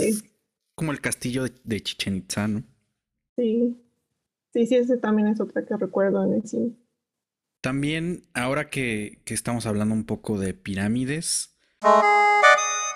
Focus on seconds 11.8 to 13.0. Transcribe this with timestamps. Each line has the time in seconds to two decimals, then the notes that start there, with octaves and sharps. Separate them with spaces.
11.83 G#3 A3
12.02 G#4
12.43 D5 D#5 F#5 D6
12.57 D#6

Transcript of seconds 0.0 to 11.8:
Que, que, es como el castillo de, de Chichen Itza, ¿no? Sí. Sí, sí, ese también es otra que recuerdo en el cine. También, ahora que, que estamos hablando un poco de pirámides,